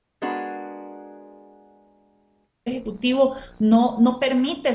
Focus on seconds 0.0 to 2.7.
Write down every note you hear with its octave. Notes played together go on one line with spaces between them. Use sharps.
G#3 B3 D4 F#4 G#4 A#4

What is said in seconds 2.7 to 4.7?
Ejecutivo no, no permite